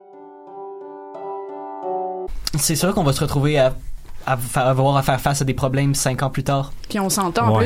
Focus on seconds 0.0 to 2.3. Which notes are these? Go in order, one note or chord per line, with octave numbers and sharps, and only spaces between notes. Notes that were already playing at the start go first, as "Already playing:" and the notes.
Already playing: G3 F#5
D4
G3
D4
G3 E5
D4
F#3